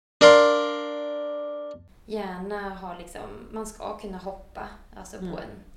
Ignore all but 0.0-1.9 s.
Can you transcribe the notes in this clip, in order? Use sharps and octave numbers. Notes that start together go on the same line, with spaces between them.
D4 A#4 D5 F5 C6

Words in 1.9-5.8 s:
gärna ha liksom, man ska kunna hoppa alltså Mm. på en,